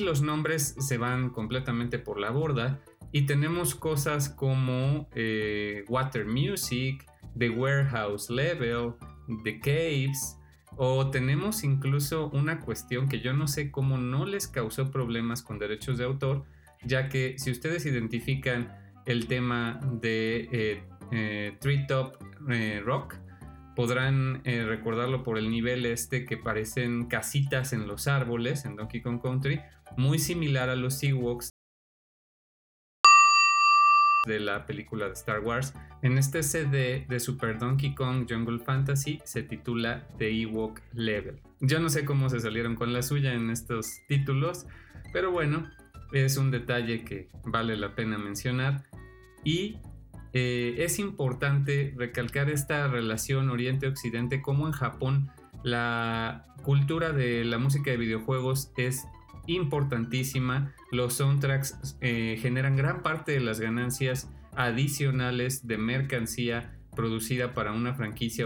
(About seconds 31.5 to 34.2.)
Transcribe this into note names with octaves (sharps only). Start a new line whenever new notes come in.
D6